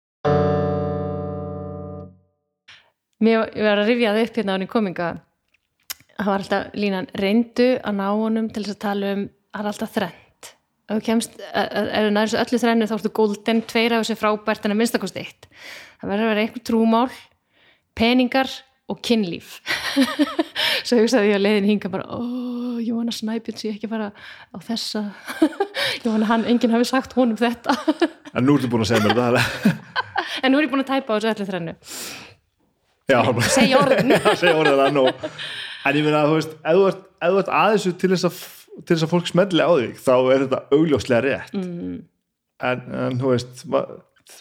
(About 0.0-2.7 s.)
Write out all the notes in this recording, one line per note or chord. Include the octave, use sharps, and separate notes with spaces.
F#2 D3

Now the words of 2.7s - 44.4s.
mér var að rifja það upp hérna á henni kominga það var alltaf línan reyndu að ná honum til þess að tala um það er alltaf þrennt ef þú kemst, ef þú nærið svo öllu þrennu þá ertu golden, tveir af þessu frábært en að minnstakost eitt það verður að vera einhver trúmál peningar og kynlíf. Svo hugsaði ég að leiðin hinga bara ó, Jóhanna Snæbjörn sé ekki fara á þessa. Jóhanna hann, enginn hafi sagt honum þetta. En nú ertu búin að segja mér þetta en nú er ég búin að tæpa á þessu öllu þrennu. Já, segja orðin. Að segja orðið það nú en ég meina að þú veist, ef þú ert, ef þú ert aðeins til þess að til þess að fólk smelli á þig þá er þetta augljóslega rétt. Mm. en, en þú veist ma-